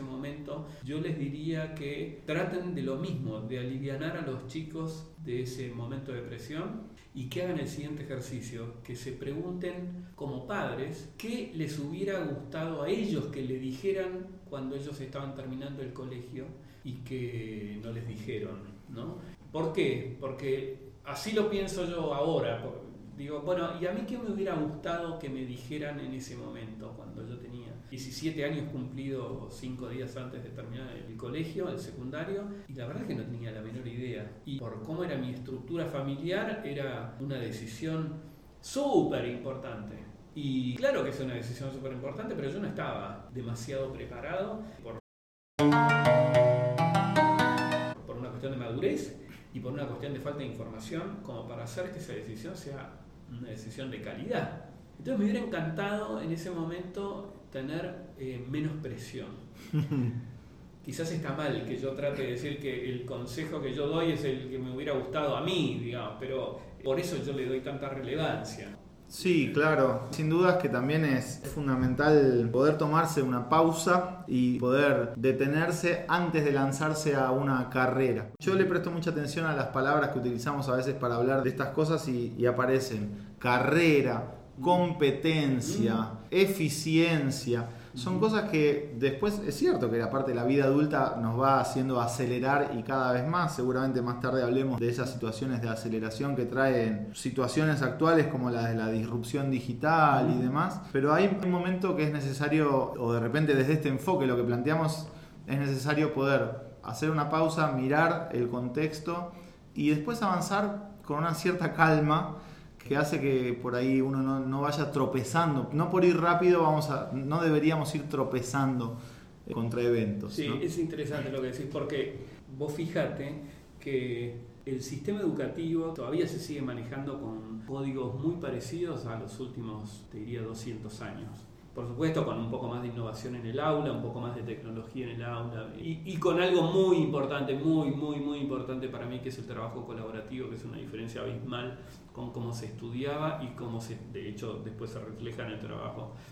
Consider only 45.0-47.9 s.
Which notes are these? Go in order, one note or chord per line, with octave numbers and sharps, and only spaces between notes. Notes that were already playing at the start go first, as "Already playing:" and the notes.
D3
A#3
A#4
B2
B2
E3
G3
D#4
B3
A5
D#5